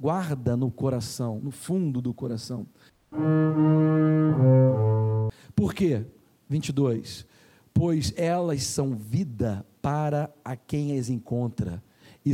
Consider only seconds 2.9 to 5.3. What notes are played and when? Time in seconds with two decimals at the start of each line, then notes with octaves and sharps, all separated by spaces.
3.14 D#3
3.54 D#3
4.33 C3
4.73 A2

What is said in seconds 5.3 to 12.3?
Por quê? 22. Pois elas são vida para a quem as encontra e